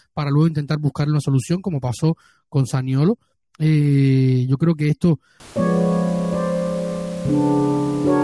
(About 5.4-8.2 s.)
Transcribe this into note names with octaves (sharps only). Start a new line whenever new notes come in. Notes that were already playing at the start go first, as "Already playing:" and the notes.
F3 G#3 B3 C#5 D5
C5 D5
C#3 B3 D4
D4 F#4 A#4 C#5